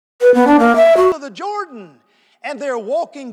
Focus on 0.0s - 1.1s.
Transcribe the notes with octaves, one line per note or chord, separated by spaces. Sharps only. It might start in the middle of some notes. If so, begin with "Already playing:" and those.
B4
B3
D4
A#3
E5
F#4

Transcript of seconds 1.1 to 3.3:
of the Jordan and they're walking